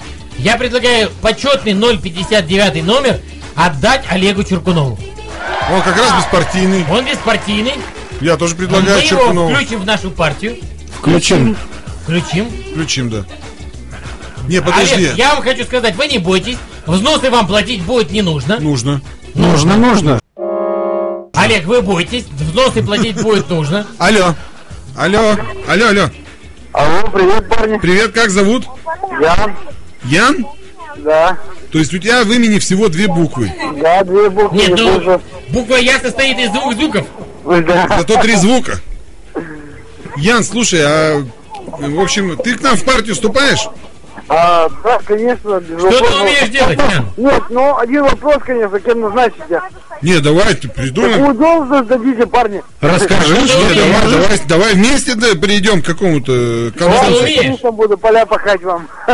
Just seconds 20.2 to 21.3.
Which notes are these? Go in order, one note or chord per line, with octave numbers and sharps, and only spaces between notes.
G3 G#3 F4 C#5 D#5